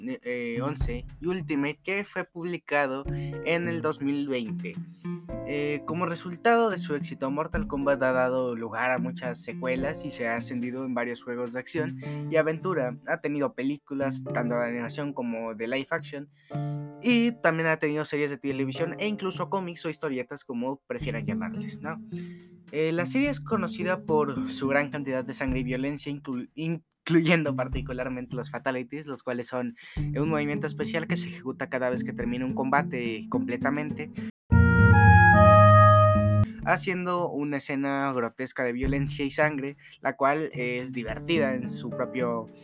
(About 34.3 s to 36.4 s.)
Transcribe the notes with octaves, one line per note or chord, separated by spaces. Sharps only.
F2 A#2 A#4
G#2
G#5
F2
G#2 D#5
G#2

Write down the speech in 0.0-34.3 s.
eh, Ultimate, que fue publicado en el 2020. Eh, como resultado de su éxito, Mortal Kombat ha dado lugar a muchas secuelas y se ha ascendido en varios juegos de acción y aventura. Ha tenido películas, tanto de animación como de live action, y también ha tenido series de televisión e incluso cómics o historietas, como prefieran llamarles, ¿no? Eh, la serie es conocida por su gran cantidad de sangre y violencia, incluyendo particularmente los fatalities, los cuales son un movimiento especial que se ejecuta cada vez que termina un combate completamente,